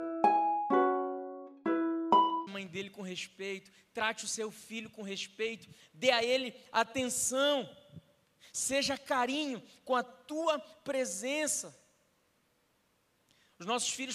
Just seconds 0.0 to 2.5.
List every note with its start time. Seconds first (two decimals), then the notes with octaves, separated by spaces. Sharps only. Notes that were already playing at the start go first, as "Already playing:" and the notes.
Already playing: E4 B4
0.24 G#5
0.70 C#4 F#4 B4
1.66 E4 B4
2.12 B5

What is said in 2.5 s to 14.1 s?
mãe dele com respeito. Trate o seu filho com respeito. Dê a ele atenção. Seja carinho com a tua presença. Os nossos filhos